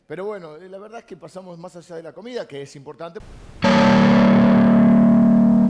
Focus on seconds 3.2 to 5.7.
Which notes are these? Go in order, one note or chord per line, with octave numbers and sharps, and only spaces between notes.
G3 A#3 C#5 A5